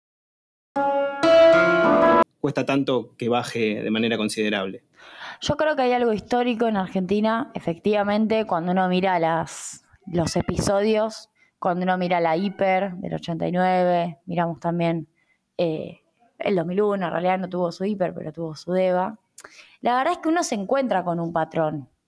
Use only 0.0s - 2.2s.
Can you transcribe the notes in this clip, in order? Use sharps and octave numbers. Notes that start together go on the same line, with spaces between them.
C#4
E4
F3
A3 B3 D4
A#2 E4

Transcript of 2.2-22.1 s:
cuesta tanto que baje de manera considerable? Yo creo que hay algo histórico en Argentina, efectivamente, cuando uno mira los episodios, cuando uno mira la hiper del 89, miramos también eh, el 2001, en realidad no tuvo su hiper, pero tuvo su DEVA. La verdad es que uno se encuentra con un patrón